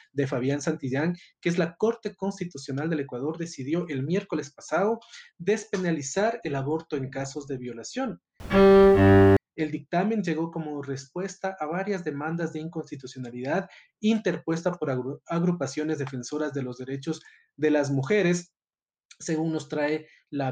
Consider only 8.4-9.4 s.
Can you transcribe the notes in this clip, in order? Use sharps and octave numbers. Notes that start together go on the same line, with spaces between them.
G3
G2